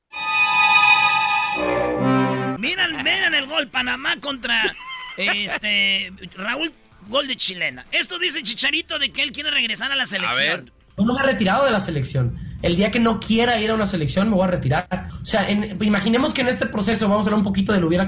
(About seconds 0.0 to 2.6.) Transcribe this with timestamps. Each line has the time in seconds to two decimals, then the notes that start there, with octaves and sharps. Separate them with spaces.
0.16 G#5 A5 B5 D#6
1.56 B1 D5
1.96 C3 G3 C4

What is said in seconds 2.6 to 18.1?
Miren, miren el gol. Panamá contra este Raúl, gol de chilena. Esto dice Chicharito de que él quiere regresar a la selección. No me he retirado de la selección. El día que no quiera ir a una selección, me voy a retirar. O sea, en- imaginemos que en este proceso, vamos a hablar un poquito del hubiera